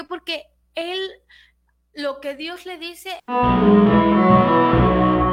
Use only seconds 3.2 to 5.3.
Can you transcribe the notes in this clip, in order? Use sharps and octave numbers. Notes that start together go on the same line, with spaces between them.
B3
B1
G#3
E3 G#3
F#3
B2
E3
B1 F#3